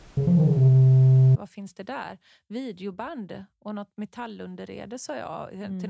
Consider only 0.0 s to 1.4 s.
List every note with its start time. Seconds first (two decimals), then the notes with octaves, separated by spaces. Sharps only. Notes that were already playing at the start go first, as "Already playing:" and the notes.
0.17 C#3
0.27 F3
0.37 D#3
0.47 C#3
0.56 C3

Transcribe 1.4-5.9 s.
Vad finns det där? Videoband och något metallunderrede, sa jag till Mm.